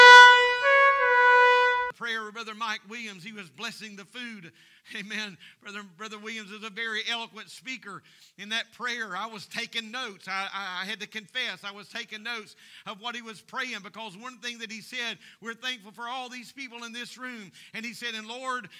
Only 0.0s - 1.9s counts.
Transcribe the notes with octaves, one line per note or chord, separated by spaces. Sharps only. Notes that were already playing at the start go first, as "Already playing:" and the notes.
Already playing: B4
C#5
B4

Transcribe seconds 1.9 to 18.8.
prayer of Brother Mike Williams. He was blessing the food Amen. Brother, Brother Williams is a very eloquent speaker. In that prayer, I was taking notes. I, I, I had to confess, I was taking notes of what he was praying because one thing that he said, we're thankful for all these people in this room. And he said, And Lord,